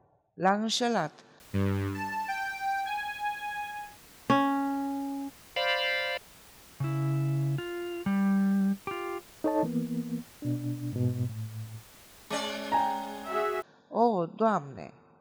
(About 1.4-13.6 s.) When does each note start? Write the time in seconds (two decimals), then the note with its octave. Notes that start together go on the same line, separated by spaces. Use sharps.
1.53 G2
1.94 A5
2.28 G5
2.86 G#5
4.30 C#4
5.56 C5 D5 F5 B5
6.80 C#3 E4
7.58 F4
8.06 G3
8.87 F4 G4
9.44 D#4 A4 C#5 D#5 A5
9.63 E3 A#3 B3
10.42 B2 D4
10.93 G#2 B2
11.29 A2
12.30 G#3 C#4 D5
12.72 G5 G#5 A#5
13.30 F#4 G#4 E5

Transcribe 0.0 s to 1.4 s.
L-a înșelat.